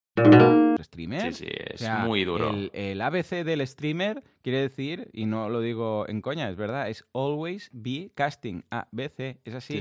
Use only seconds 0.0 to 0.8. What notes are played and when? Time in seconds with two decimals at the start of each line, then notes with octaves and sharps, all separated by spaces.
0.17 A#2
0.25 G#2
0.32 B2
0.40 A#3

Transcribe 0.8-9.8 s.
streamers... Sí, sí, es o sea, muy duro. El, el ABC del streamer quiere decir, y no lo digo en coña, es verdad, es always be casting, ABC, es así.